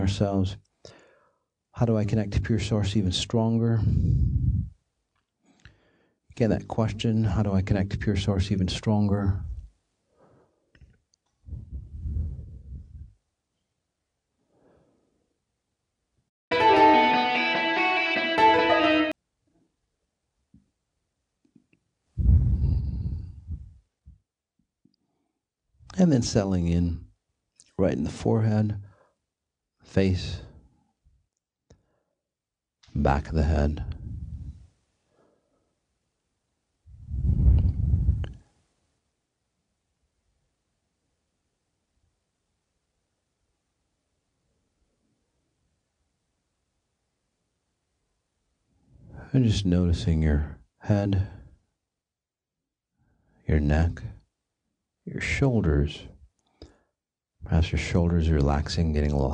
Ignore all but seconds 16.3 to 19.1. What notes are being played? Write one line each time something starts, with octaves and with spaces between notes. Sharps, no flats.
E4 B4
A4
G4
D#4 A4
B3
B3
E4
E4
F#4
E4
E4
E4 A4
E4 B4
D#5
D#4 E5